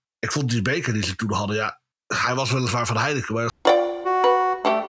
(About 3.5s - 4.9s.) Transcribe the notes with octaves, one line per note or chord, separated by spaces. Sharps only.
F4 D5 G5
F#4
B4
G3 A3 G4 A4